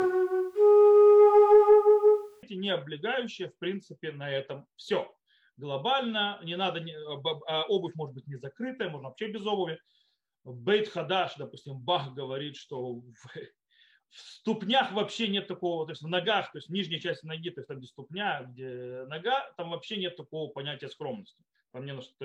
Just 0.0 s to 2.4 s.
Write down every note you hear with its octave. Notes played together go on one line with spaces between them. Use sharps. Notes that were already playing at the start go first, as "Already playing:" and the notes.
Already playing: F#4
G#4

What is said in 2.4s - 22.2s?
эти, не облегающие, в принципе, на этом все глобально, не надо, а обувь может быть не закрытая, можно вообще без обуви. Бейт Хадаш, допустим, Бах говорит, что в, в ступнях вообще нет такого, то есть в ногах, то есть в нижней части ноги, то есть там где ступня, где нога, там вообще нет такого понятия скромности. Там не, то